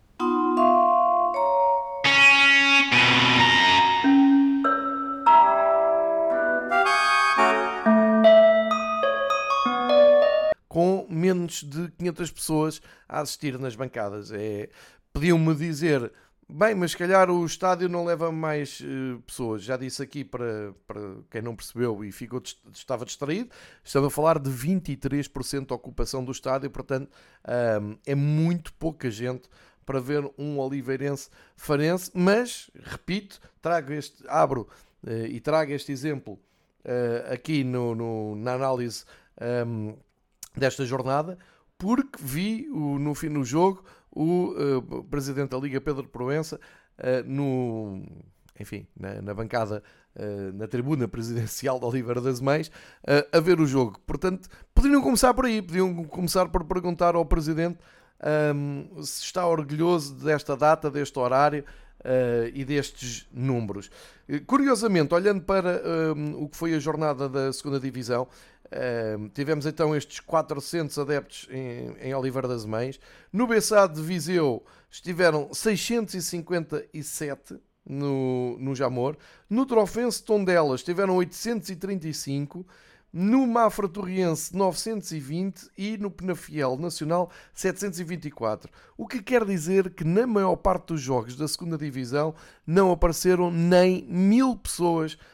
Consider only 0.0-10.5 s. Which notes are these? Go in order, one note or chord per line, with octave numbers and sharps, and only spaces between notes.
B3 D#4 F4 F#5 C6 D#6
E5 F5 C6 C#6
C#5 A#5
C#4
F2 B2
F#2 A#5
C#4
C#5 E6
G3 E4 A#5 E6
B2 D4
G4 F5
G#5 C#6 D#6 G6
A3 C#4 F#4 G#5 A#5 D6
A3
E5
D#6
C#5
D#6
C#6
B3
D5
D#5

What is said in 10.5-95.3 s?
com menos de 500 pessoas a assistir nas bancadas? É, Podiam-me dizer Bem, mas se calhar o estádio não leva mais uh, pessoas. Já disse aqui para, para quem não percebeu e ficou, estava distraído, estamos a falar de 23% de ocupação do estádio, portanto um, é muito pouca gente para ver um oliveirense farense, mas, repito, trago este, abro uh, e trago este exemplo uh, aqui no, no, na análise um, desta jornada, porque vi o, no fim do jogo o uh, presidente da Liga, Pedro Proença, uh, no, enfim, na, na bancada, uh, na tribuna presidencial de Oliveira das Mães, a ver o jogo. Portanto, poderiam começar por aí, podiam começar por perguntar ao presidente um, ehm, se está orgulhoso desta data, deste horário, Uh, e destes números. Curiosamente, olhando para uh, o que foi a jornada da segunda Divisão, tivemos então estes 400 adeptos em, em Oliveira das Mães. No BSA de Viseu estiveram 657 no, no Jamor. No Trofense Tondela estiveram 835 no Mafra Torriense 920 e no Penafiel Nacional 724. O que quer dizer que na maior parte dos jogos da segunda Divisão não apareceram nem mil pessoas